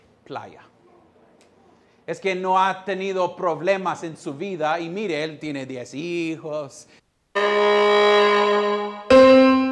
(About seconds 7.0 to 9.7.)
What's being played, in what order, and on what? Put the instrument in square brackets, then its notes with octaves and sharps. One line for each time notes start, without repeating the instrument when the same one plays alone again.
[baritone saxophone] G#3
[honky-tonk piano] C4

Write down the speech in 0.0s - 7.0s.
playa es que no ha tenido problemas en su vida y mire, él tiene 10 hijos,